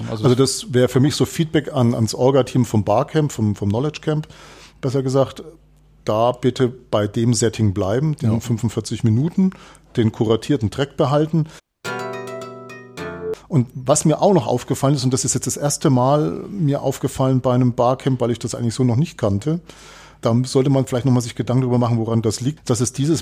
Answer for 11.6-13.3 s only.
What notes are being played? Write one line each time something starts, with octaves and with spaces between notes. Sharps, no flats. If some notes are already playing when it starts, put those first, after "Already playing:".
B2 G3 B3 F5
E5
D#5
E5
E5
D#5
F2 D3 F3 A3